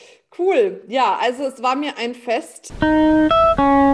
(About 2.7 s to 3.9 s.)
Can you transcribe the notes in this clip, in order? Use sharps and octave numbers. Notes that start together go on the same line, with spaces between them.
D#4
E5
C#4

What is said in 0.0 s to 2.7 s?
Cool. Ja, also es war mir ein Fest.